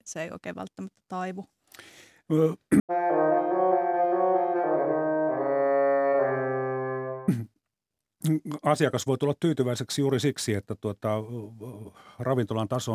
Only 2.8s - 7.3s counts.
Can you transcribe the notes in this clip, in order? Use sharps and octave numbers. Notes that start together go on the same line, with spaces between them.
F3
D#3
F3
F#3
F3
F3
F#3
F3
F3
D#3
C#3
D#3
C3
C#3
C#3
C3